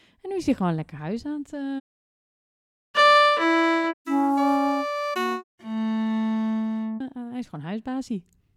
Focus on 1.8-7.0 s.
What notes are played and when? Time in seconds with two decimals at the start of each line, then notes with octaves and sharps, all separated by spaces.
2.95 D5
3.39 E4
4.07 C#4 E4
4.38 D5
5.16 A#3 F#4
5.63 A3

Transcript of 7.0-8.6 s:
hij is gewoon huisbasie.